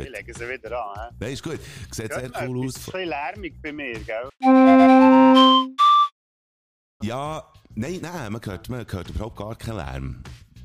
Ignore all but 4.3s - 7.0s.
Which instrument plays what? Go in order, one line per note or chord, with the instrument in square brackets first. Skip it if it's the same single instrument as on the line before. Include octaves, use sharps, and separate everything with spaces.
[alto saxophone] C4 [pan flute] G5
[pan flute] G5
F5
F5
G5
A5
A#5
C6
D6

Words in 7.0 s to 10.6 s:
Ja, nein, nein, man hört, man hört überhaupt gar keinen Lärm.